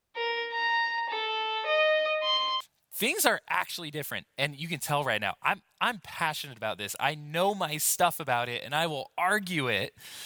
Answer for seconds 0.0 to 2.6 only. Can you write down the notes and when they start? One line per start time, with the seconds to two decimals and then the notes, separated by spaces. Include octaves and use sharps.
0.16 A#4
0.53 A#5
1.09 A4
1.67 D#5
2.23 C6